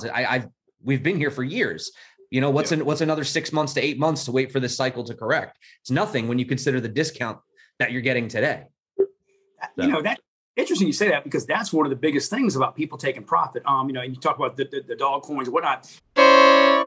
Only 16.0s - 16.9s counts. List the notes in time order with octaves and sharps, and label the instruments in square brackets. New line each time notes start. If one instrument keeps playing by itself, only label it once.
[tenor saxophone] C#4 [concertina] E4 D5 C#6 [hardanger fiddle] C5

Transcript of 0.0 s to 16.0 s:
I, I've we've been here for years. You know, what's yeah. in, what's another six months to eight months to wait for this cycle to correct? It's nothing when you consider the discount that you're getting today. You know that interesting you say that because that's one of the biggest things about people taking profit. Um, you know, and you talk about the, the, the, dog coins and whatnot.